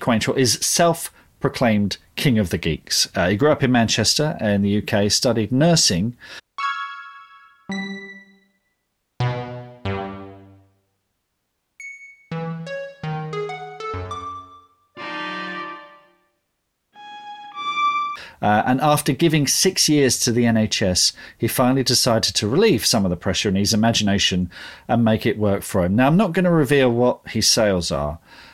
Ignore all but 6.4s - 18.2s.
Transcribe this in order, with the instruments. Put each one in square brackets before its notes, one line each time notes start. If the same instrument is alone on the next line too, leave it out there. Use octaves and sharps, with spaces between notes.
[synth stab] C#6 E6 F6 G#6
G3 B6
[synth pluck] B2
G2
C#7
E3
C#5
D#3
G#4
F#5
A4
F#2
D6
[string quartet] D#4 G4 [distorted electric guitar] F4 A5 [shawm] D5
[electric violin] G#5
D6